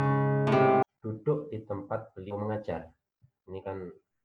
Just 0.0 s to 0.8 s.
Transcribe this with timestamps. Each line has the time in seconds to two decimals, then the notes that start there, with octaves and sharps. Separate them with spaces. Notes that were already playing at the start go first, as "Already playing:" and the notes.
Already playing: G#2 C#3
0.47 A2
0.52 C3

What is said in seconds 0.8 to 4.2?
duduk di tempat beliau mengajar. Ini kan